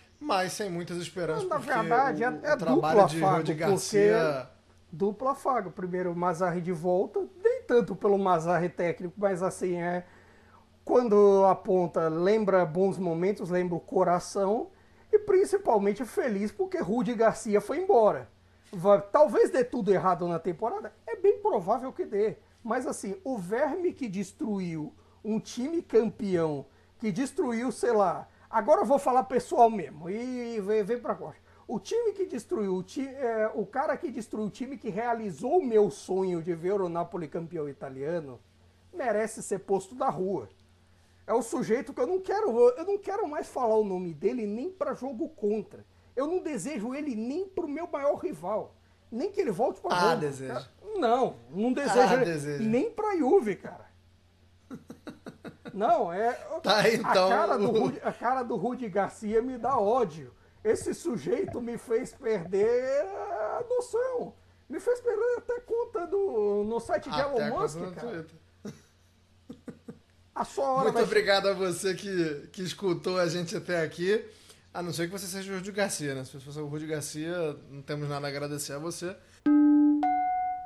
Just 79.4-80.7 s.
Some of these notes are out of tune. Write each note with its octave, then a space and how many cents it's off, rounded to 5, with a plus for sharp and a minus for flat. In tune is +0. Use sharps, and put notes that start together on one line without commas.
D4 +10
F#5 -10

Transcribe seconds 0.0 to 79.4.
mas sem muitas esperanças, Na porque verdade, o, é- é o trabalho duplo de afago, porque- Garcia... Duplo afago. Primeiro o Mazarri de volta, nem tanto pelo Mazarri técnico, mas assim, é. Quando aponta, lembra bons momentos, lembra o coração e principalmente feliz porque Rudy Garcia foi embora. Vai- talvez dê tudo errado na temporada, é bem provável que dê. Mas assim, o verme que destruiu um time campeão, que destruiu, sei lá. Agora eu vou falar pessoal mesmo, e vem, vem pra costa. O time que destruiu, o, ti, é, o cara que destruiu o time que realizou o meu sonho de ver o Napoli campeão italiano, merece ser posto da rua. É o sujeito que eu não quero, eu não quero mais falar o nome dele nem pra jogo contra. Eu não desejo ele nem pro meu maior rival. Nem que ele volte pra Ah, Roma. desejo. Cara, Não, não desejo Ah, ele desejo. nem pra Juve, cara. Não, é. Tá então, A cara, do a cara do Rudy Garcia me dá ódio. Esse sujeito me fez perder a noção. Me fez perder até conta do, no site de Até Elon Musk, cara. A sua hora Muito vai obrigado a você que, que escutou a gente até aqui. A não ser que você seja o Rudy Garcia, né? Se você for o Rudy Garcia, não temos nada a agradecer a você.